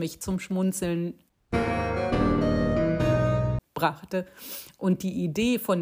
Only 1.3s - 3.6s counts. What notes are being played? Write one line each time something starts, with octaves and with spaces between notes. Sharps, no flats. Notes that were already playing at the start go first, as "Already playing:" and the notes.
D#2 G#2 A#3
F#3
D#1 E2 G2 D4
D#5
E3
B1 G#2 D#4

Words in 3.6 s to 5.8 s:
brachte und die Idee von